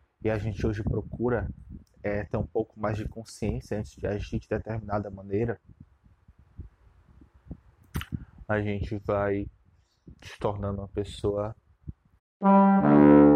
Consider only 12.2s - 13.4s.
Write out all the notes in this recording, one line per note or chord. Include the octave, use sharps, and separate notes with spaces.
G3
D2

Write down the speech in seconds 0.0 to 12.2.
e a gente hoje procura é, ter um pouco mais de consciência antes de agir de determinada maneira, a gente vai se tornando uma pessoa